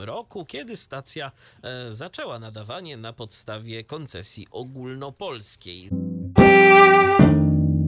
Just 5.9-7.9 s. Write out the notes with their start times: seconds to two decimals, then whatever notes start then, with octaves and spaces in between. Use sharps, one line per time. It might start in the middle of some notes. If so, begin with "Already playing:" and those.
Already playing: G2 F3 C4
6.37 G2 F3 C4 G4
7.19 F2 D#3 A3 D4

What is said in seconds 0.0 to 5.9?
roku, kiedy stacja zaczęła nadawanie na podstawie koncesji ogólnopolskiej.